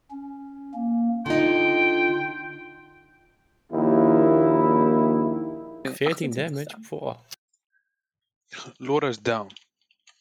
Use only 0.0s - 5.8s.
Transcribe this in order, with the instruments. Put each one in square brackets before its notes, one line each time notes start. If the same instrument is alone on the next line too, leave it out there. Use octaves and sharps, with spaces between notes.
[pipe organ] C#4
A#3
[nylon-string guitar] D3 D#4 [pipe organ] F4 [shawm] G5
[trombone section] A#1 D#2 D#4 E4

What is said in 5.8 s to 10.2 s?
toch 14 28 damage. staan. Laura is down.